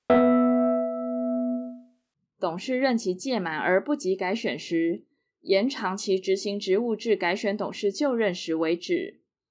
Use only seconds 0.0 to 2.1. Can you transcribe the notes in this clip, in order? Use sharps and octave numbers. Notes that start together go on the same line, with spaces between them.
B3 E5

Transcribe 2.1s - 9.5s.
董事任期届满而不及改选时，延长其执行职务至改选董事就任时为止。